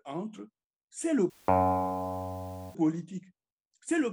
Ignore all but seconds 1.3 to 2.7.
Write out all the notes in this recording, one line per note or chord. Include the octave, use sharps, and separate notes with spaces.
F#2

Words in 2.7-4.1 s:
politique. C'est le